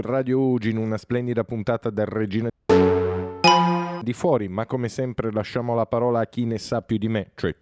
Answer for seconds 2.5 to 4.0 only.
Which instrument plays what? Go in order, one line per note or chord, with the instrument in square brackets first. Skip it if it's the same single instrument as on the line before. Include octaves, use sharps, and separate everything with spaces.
[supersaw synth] F#2 [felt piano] A4
[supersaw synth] F3 [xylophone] G#5 B5